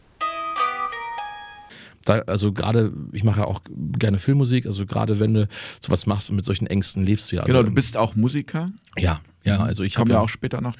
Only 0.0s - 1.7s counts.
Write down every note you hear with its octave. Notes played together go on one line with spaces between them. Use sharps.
E4 D#5
B3 G4 D6
A#4
G#5